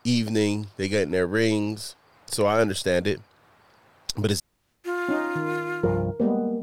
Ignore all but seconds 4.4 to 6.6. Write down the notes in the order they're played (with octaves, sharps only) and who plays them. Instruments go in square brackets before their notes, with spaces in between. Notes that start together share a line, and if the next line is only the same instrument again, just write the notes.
[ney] F4
[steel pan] C#4 D#4
D#3
[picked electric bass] C2 G2 F3 [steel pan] A#4
[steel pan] G3 G#3 B3 [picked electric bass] A#3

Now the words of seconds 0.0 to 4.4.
evening, they get in their rings, so I understand it. But is